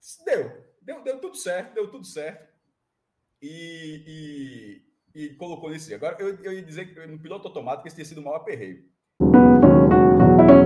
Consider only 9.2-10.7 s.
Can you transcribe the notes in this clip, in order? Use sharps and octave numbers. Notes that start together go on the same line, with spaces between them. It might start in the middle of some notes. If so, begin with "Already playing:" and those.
Already playing: E1 D#2 C#3 F#3
B3
E1 D#2 C#3 F#3 C#4
F#4
E2 B2 F#3 F#4
E4
C#4